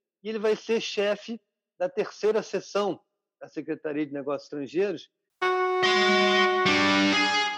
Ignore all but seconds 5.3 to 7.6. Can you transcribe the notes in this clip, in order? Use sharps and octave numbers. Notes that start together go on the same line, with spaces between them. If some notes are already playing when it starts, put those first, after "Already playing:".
F#4
D#5 C6
G3 D4
G#4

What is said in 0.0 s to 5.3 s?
e ele vai ser chefe da terceira seção da Secretaria de Negócios Estrangeiros,